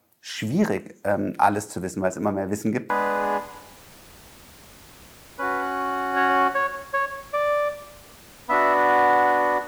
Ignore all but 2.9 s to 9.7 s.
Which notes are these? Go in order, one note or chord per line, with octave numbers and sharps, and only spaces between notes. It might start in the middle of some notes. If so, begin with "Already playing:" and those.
Already playing: G#3 B3 D4 G#4 B4
C#4 F#4 B4
C#5
C#5
C#5
D5
B3 D4 F#4 E5